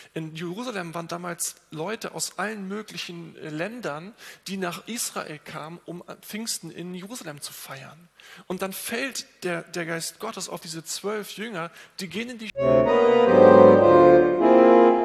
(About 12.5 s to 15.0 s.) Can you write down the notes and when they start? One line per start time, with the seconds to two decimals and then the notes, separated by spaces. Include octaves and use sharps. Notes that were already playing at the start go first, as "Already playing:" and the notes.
12.57 D2 C3 C#5
12.86 A#3 B3 B4 D#5 A#5
13.26 G#2 D3 F#3 B3 G4 C5
13.81 D2 F4 C5
14.40 A#3 C4 E4 F4 G#4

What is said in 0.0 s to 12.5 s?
In Jerusalem waren damals Leute aus allen möglichen äh, Ländern, die nach Israel kamen, um Pfingsten in Jerusalem zu feiern. Und dann fällt der, der Geist Gottes auf diese zwölf Jünger, die gehen in die